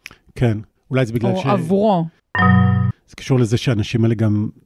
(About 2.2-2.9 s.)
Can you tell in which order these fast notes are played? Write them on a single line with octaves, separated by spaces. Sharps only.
G2 F#3 B2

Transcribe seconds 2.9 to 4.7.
זה קשור לזה שהאנשים האלה גם